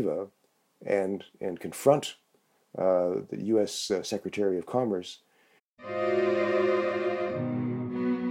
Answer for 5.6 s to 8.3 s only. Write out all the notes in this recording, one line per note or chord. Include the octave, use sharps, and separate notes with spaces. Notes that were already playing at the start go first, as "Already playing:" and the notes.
G#2 F4 F#4 C5 D5 D#5
G#2 B2 D#3
F#3 B3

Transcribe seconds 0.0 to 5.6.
and, and confront Uh, the U.S. Uh, Secretary of Commerce,